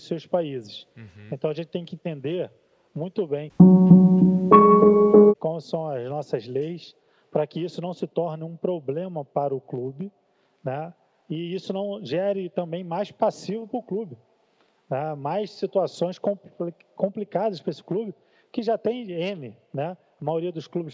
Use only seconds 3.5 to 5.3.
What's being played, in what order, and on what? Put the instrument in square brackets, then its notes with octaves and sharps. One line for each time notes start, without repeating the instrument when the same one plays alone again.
[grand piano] F#3
F#3
F#3
G#3 C#6
G#3
G#3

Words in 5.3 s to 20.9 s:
quais são as nossas leis para que isso não se torne um problema para o clube, né? E isso não gere também mais passivo para o clube, né? mais situações complicadas para esse clube que já tem N, né? A maioria dos clubes